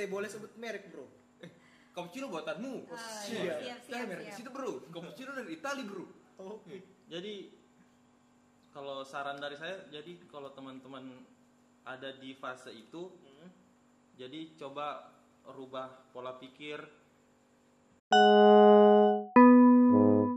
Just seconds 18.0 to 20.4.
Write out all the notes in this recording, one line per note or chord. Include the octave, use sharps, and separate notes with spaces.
G#3 F#5
B3
G#2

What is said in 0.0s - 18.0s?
boleh sebut merek bro Cappuccino buatanmu. Oh, siap. siap siap merek situ bro. Cappuccino dari Itali bro. oke jadi kalau saran dari saya jadi kalau teman-teman ada di fase itu Hmm. jadi coba rubah pola pikir